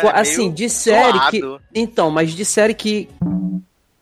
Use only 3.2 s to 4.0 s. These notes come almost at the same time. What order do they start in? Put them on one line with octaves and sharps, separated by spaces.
F3 D4 F#3